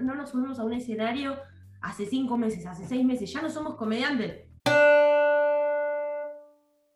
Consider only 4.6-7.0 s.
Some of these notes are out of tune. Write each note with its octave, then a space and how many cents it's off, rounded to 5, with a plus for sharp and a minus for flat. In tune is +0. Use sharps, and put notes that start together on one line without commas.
D4 +0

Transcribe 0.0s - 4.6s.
no nos subimos a un escenario hace cinco meses, hace seis meses, ya no somos comediantes.